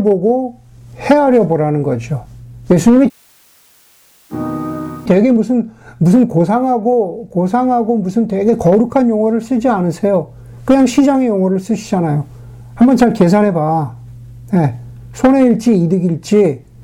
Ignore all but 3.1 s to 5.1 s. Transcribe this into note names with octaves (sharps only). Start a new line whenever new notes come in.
F2 B2 D#3 D#4